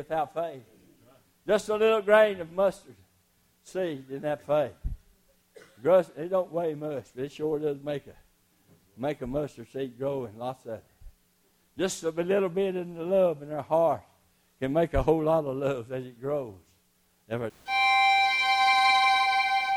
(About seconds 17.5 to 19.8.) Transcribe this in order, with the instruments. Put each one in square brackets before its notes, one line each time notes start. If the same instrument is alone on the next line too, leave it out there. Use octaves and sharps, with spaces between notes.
[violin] G5 C6